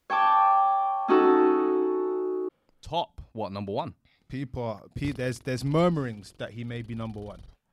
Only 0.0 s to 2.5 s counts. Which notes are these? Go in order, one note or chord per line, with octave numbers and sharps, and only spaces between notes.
C#5 G5 A5 D6
C#4 D#4 F#4 A4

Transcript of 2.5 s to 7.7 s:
Top. What number one? People, are, pe- there's there's murmurings that he may be number one.